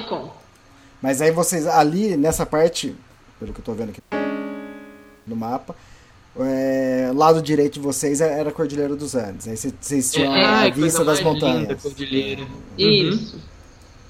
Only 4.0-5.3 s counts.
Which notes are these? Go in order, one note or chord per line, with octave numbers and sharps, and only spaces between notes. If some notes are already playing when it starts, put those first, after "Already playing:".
G#3 C#4 D4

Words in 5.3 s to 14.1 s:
no mapa, é, lado direito de vocês era a Cordilheira dos Andes. Aí vocês, tinham É, a ai, vista das mais linda, montanhas. cordilheira. Uhum. Isso.